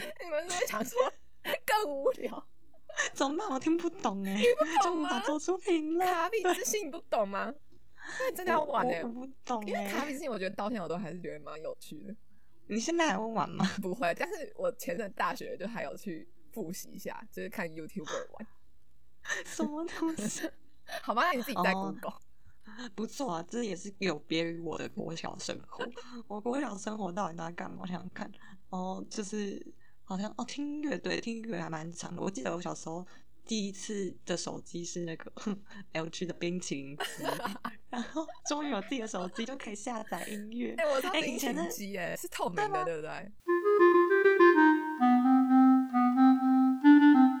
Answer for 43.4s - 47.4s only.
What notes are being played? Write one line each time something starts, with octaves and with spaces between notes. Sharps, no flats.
F4
G#4
F4
F4
G4
G4
F4
D#4
B3
C4
C4
B3
C4
C4
D4
D4
C4